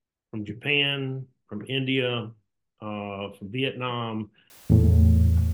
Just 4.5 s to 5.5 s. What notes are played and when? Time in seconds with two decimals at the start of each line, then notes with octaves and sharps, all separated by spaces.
4.70 E2 A2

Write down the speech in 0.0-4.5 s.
from Japan, from India, uh, from Vietnam,